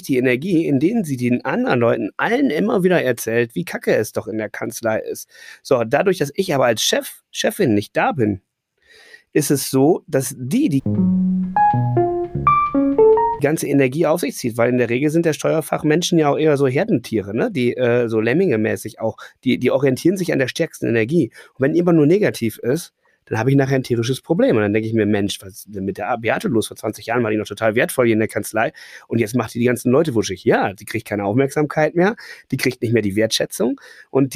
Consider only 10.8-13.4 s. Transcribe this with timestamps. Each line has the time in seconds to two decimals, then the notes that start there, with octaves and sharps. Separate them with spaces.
10.86 G#2
10.98 F#3
11.56 G#5
11.74 B2
11.97 F4
12.35 C#2
12.47 D6
12.75 C#4
12.98 A4
13.17 A#5